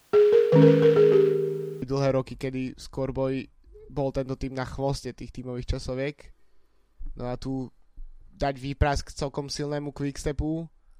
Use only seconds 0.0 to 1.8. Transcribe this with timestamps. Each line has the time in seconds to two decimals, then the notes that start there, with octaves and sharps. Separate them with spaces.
0.13 G#4
0.32 A#4
0.52 D#3 G#3 C#4 B4
0.62 A#4
0.67 B4
0.82 A#4
0.96 G#4
1.12 G4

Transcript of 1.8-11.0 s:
dlhé roky, kedy skôr boj bol tento tým na chvoste tých tímových časoviek. No a tu dať výprask celkom silnému quickstepu